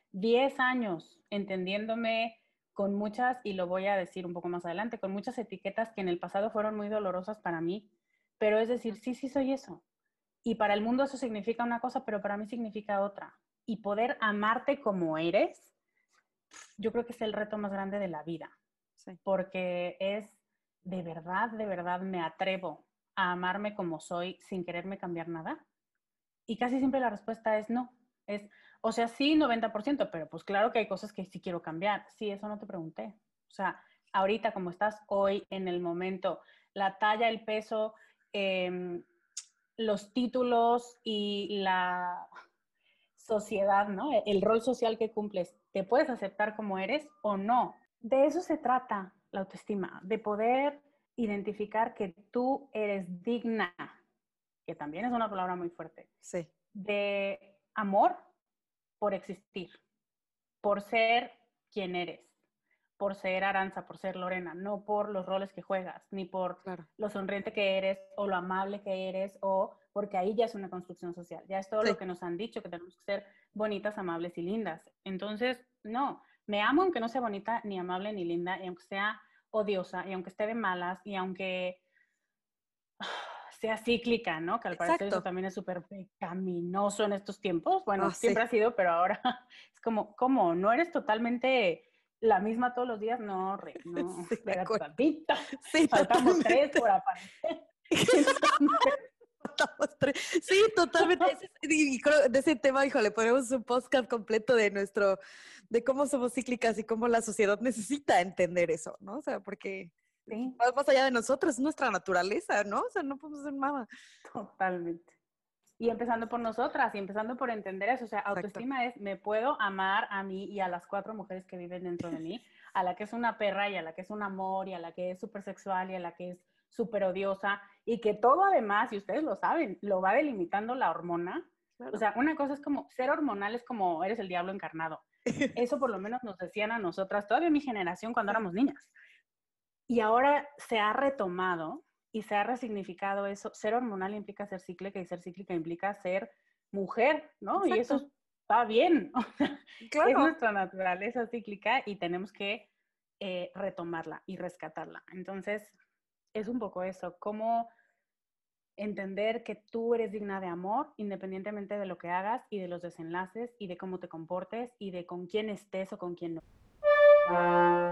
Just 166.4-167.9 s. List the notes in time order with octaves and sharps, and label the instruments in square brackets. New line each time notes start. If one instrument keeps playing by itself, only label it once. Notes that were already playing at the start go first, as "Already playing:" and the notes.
[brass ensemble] D5
F3